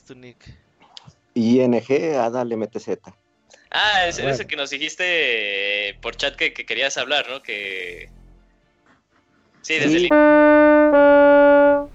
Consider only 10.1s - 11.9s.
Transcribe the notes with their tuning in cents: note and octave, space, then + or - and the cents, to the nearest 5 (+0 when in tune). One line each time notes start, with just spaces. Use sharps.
D4 +35
D4 -40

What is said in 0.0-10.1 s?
tu nick? ING Adal MTZ. Ah, es ese que nos dijiste por chat que, que querías hablar, ¿no? Que Sí,